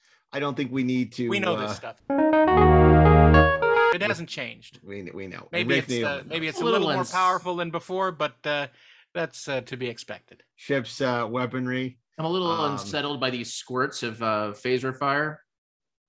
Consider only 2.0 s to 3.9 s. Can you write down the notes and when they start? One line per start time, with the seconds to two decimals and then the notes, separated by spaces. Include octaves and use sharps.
2.10 C#4
2.18 D#4
2.33 D#4
2.47 D#2 D#3 A#3 F#4
2.57 G#4
2.61 F#4
3.05 G#4
3.34 C#5
3.62 G#4 A#4
3.76 A#4